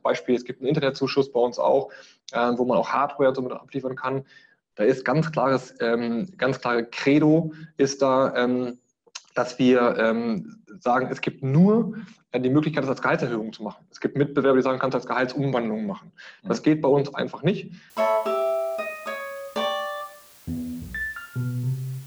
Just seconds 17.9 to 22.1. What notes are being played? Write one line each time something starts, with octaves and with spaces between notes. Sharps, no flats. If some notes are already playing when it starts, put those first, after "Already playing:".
A4 C#5 E5 B5
G4 E5
D#5
C#5 D#6
D5 G5 C#6
E2
B1
A6
F6
B2
C3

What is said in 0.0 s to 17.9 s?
Beispiel, es gibt einen Internetzuschuss bei uns auch, ähm, wo man auch Hardware somit abliefern kann. Da ist ganz klares, ähm, ganz klare Credo ist da, ähm, dass wir ähm, sagen, es gibt nur äh, die Möglichkeit, das als Gehaltserhöhung zu machen. Es gibt Mitbewerber, die sagen, kannst du als Gehaltsumwandlung machen. Das geht bei uns einfach nicht.